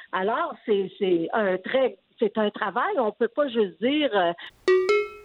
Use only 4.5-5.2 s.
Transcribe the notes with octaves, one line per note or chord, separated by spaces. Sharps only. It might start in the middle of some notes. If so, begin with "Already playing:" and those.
F#4
G#4